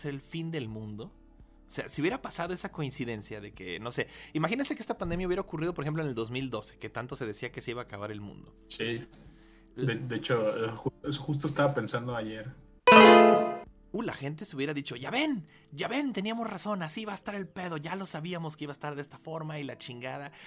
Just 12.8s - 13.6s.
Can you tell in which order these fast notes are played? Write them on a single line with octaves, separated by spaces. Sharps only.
B4 A3 D#5 G#4 F4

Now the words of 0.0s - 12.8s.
a ser el fin del mundo, o sea, si hubiera pasado esa coincidencia de que, no sé, imagínense que esta pandemia hubiera ocurrido, por ejemplo, en el 2012, que tanto se decía que se iba a acabar el mundo. Sí. De, hecho, eh, justo estaba pensando ayer